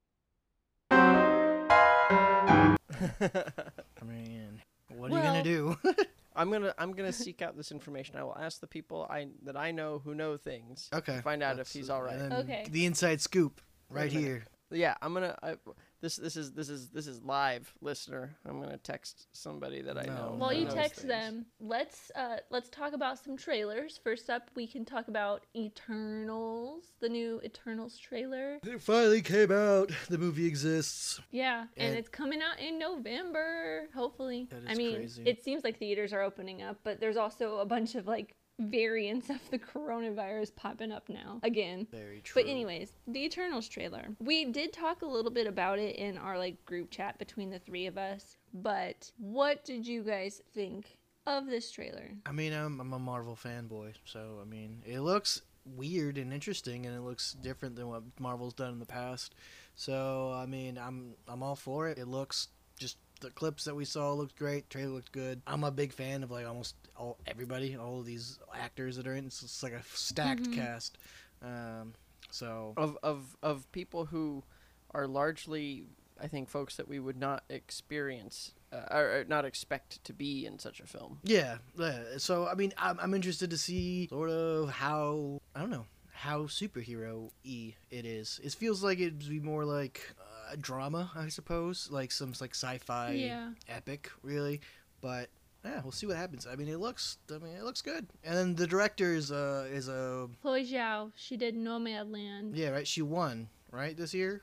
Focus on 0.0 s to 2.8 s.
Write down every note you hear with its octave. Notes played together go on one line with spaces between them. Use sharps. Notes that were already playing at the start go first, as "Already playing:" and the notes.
F#3 C4 G4 C5 F#5
D#4
B4 D#5 F5 G#5 B5 C6
G3
D1 G#2 E3 G5 G#5